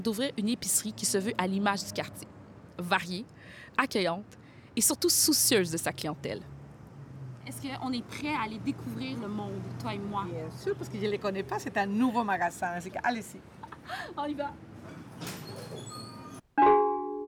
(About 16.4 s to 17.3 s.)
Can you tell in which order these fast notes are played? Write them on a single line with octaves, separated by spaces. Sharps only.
D4 F#4 G#4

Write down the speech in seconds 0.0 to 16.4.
d'ouvrir une épicerie qui se veut à l'image du quartier. Variée, accueillante et surtout soucieuse de sa clientèle. Est-ce qu'on est prêt à aller découvrir le monde, toi et moi? Bien sûr, parce que je ne les connais pas. C'est un nouveau magasin. C'est Allez-y. On y va.